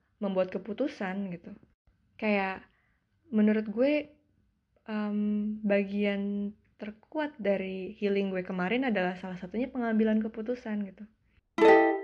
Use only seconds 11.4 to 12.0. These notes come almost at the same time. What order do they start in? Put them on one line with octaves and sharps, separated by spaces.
E4 A4 D#5 G4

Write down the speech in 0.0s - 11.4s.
membuat keputusan gitu. Kayak menurut gue um, bagian terkuat dari healing gue kemarin adalah salah satunya pengambilan keputusan gitu.